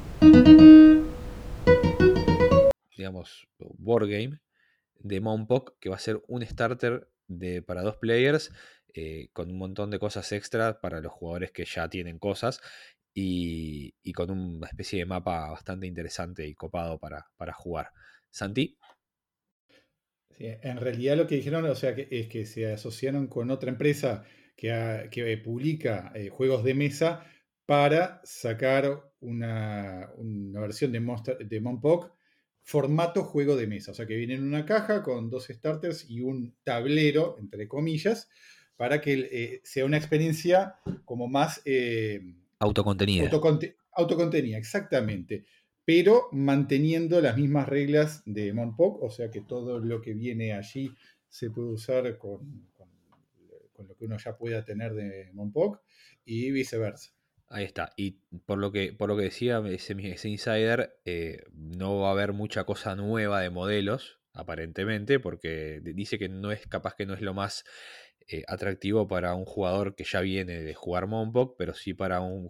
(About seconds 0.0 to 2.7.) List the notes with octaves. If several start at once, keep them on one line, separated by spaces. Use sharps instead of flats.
D#4
B3
D#4
D#4
B4
A#4
F#4
A#4
A#4
B4
C#5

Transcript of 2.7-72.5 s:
digamos, board game de Monpok, que va a ser un starter de, para dos players eh, con un montón de cosas extra para los jugadores que ya tienen cosas y, con una especie de mapa bastante interesante y copado para, jugar. Santi. en realidad lo que dijeron o sea, es que se asociaron con otra empresa que, publica eh, juegos de mesa para sacar una, versión de, Monster, de Monpok formato juego de mesa. O sea, que viene en una caja con dos starters y un tablero, entre comillas, para que eh, sea una experiencia como más... Eh, Autocontenida. autocontenida, exactamente. Pero manteniendo las mismas reglas de Monpok, o sea que todo lo que viene allí se puede usar con, lo que uno ya pueda tener de Monpok y viceversa. Ahí está. Y por lo que, por lo que decía ese, insider, eh, no va a haber mucha cosa nueva de modelos, aparentemente, porque dice que no es capaz que no es lo más eh, atractivo para un jugador que ya viene de jugar Monpok, pero sí para un